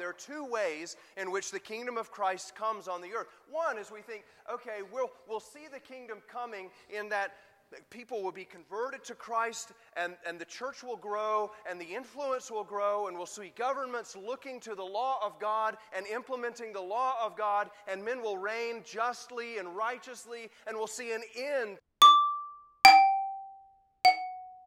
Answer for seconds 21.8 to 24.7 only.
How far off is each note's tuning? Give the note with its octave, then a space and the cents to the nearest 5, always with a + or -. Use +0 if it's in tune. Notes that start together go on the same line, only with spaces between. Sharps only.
D6 -5
G5 -10
F#5 +0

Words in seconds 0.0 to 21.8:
There are two ways in which the kingdom of Christ comes on the earth. One is we think, okay, we'll, we'll see the kingdom coming in that people will be converted to Christ and, and the church will grow and the influence will grow, and we'll see governments looking to the law of God and implementing the law of God, and men will reign justly and righteously, and we'll see an end